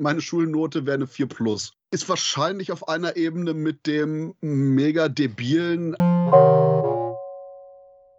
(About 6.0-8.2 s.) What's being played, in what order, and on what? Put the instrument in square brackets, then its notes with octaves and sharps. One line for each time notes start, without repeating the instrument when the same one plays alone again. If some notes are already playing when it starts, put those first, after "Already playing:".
Already playing: [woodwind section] F3
C#3
[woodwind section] C3 D#3 [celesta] C#5 F#5 C6
[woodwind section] A#2 C#3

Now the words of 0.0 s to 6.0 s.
Meine Schulnote wäre eine 4 plus ist wahrscheinlich auf einer Ebene mit dem mega debilen,